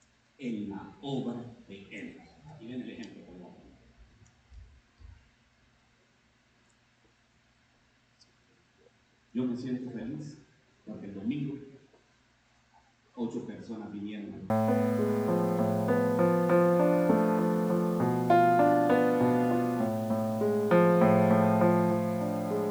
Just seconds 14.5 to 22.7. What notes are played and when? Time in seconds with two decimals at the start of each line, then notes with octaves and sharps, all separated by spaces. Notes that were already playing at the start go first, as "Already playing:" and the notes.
Already playing: A2
14.68 B3
14.99 G#3
15.28 F3
15.58 A2
15.88 B3
16.19 F3
16.49 F3
16.79 D4
17.09 A3
17.39 F3
17.70 F3
18.00 B2
18.30 F4
18.59 D4
18.90 B3
19.21 B2
19.51 F4
19.80 A2
20.10 A2
20.41 G#3
20.71 F3
21.01 A2
21.30 A2
21.61 F3
21.91 F3
22.21 D4
22.51 G#3